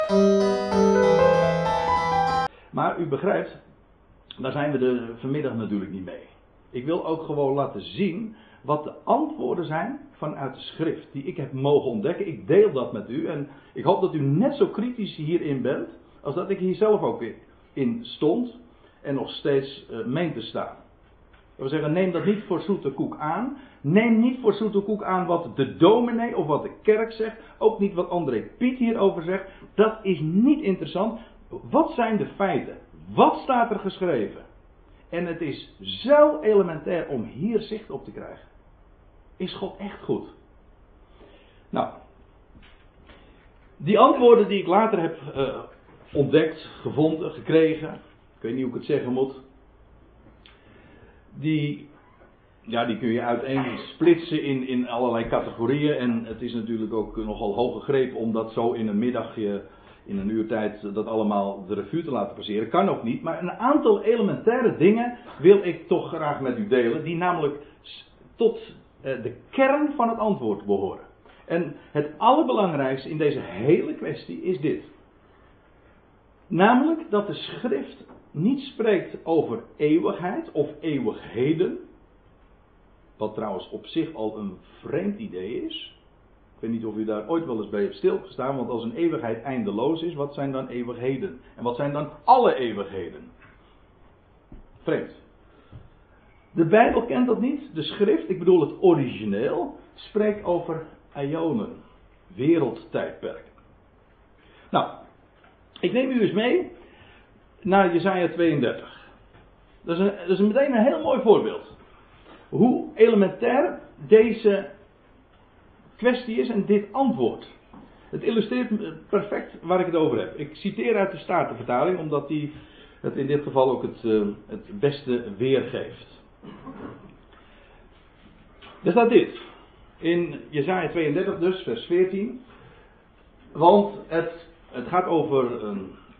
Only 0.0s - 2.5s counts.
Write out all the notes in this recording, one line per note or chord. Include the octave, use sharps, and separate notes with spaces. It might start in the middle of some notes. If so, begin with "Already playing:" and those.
Already playing: D#5
G3
B3
G3 A4
B4
E3
C5
E3
E5
E3 A5
B5
E3
G5
C4 G5